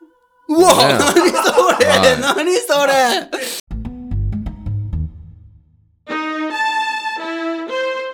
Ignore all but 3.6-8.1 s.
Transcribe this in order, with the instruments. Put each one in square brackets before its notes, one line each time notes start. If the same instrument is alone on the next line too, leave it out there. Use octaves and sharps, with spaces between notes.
[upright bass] A1
B3
G1
G#3
D#4
G#2
D#2
[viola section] D#4
A5
E4
C5